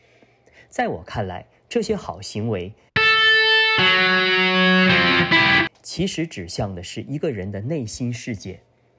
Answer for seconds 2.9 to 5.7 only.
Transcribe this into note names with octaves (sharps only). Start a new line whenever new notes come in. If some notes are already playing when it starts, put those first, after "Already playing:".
A4
F#3
F3 C4
E4 G4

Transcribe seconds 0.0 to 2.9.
在我看来，这些好行为